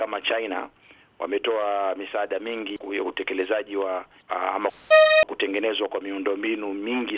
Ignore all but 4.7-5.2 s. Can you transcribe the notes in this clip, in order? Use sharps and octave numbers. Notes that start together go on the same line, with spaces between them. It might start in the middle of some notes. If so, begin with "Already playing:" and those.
D#5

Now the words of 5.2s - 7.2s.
kutengenezwa kwa miundombinu mingi